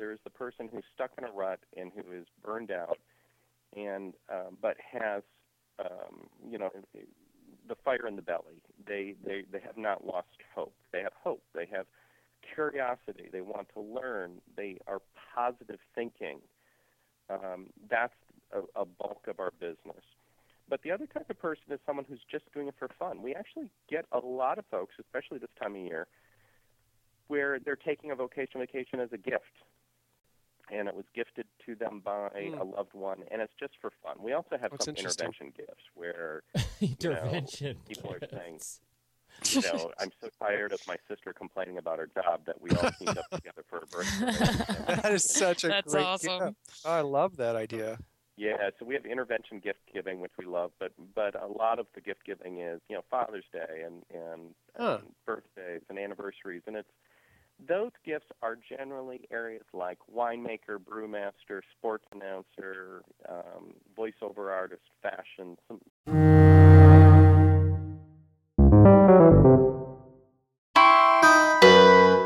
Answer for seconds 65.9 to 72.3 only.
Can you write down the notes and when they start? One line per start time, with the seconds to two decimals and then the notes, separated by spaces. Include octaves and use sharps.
66.11 F#2 D#3
68.58 C#2
68.72 G#2
68.85 G3
69.08 F#3
69.20 E3
69.31 G1
69.44 C3
70.76 E4 G5 C6 C#6
71.23 D#4 B5 G6
71.62 F#2 B4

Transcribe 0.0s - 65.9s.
There is the person who's stuck in a rut and who is burned out, and um, but has um, you know the fire in the belly. They they they have not lost hope. They have hope. They have curiosity. They want to learn. They are positive thinking. Um, that's a, a bulk of our business. But the other type of person is someone who's just doing it for fun. We actually get a lot of folks, especially this time of year, where they're taking a vocation vacation as a gift. And it was gifted to them by Hmm. a loved one, and it's just for fun. We also have That's some intervention gifts where, Intervention. people are saying- you know, I'm so tired of my sister complaining about her job that we all teamed up together for a birthday. That is such a That's great awesome. gift. I love that idea. Yeah, so we have intervention gift giving, which we love, but but a lot of the gift giving is you know Father's Day and and, Huh. and birthdays and anniversaries, and it's those gifts are generally areas like winemaker, brewmaster, sports announcer, um, voiceover artist, fashion, some